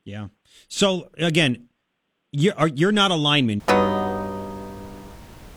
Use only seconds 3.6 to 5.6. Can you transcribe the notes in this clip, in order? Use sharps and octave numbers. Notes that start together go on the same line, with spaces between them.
G2 B2 F#3 B3 D#4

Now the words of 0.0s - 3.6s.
yeah. So again, you're are- you're not a lineman.